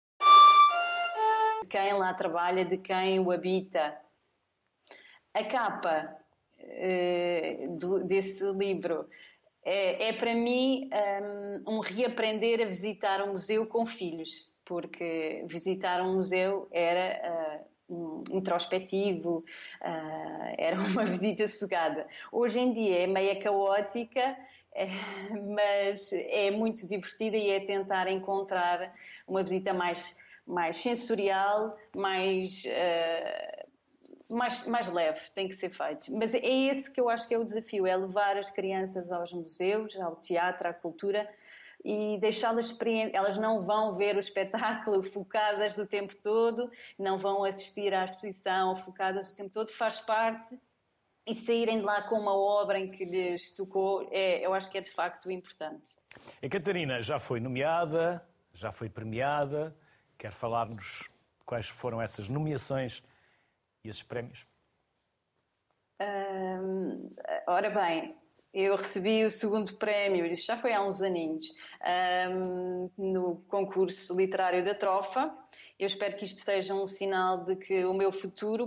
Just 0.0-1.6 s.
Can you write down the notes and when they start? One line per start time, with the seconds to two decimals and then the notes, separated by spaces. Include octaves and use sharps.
0.22 D6
0.71 F5
1.17 A4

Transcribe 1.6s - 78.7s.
quem lá trabalha, de quem o habita. A capa uh, do, desse livro é, é para mim um, um reaprender a visitar o museu com filhos porque visitar um museu era uh, um, introspectivo, uh, era uma visita sossegada. Hoje em dia é meia caótica, é, mas é muito divertida e é tentar encontrar uma visita mais, mais sensorial, mais. Uh, mais, mais leve, tem que ser feito. Mas é esse que eu acho que é o desafio: é levar as crianças aos museus, ao teatro, à cultura, e deixá-las experimentar. Elas não vão ver o espetáculo focadas o tempo todo, não vão assistir à exposição focadas o tempo todo, faz parte. E saírem de lá com uma obra em que lhes tocou, é, eu acho que é de facto importante. A Catarina já foi nomeada, já foi premiada. Quer falar-nos quais foram essas nomeações e esses prémios? Ora bem, eu recebi o segundo prémio, isso já foi há uns aninhos, um, no concurso literário da Trofa. Eu espero que isto seja um sinal de que o meu futuro